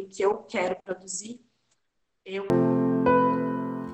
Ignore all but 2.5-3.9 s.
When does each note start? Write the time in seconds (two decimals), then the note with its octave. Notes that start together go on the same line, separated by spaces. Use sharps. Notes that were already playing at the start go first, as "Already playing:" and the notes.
Already playing: C3 F3 A3 C4
3.06 B4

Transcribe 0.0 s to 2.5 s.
o que eu quero produzir, eu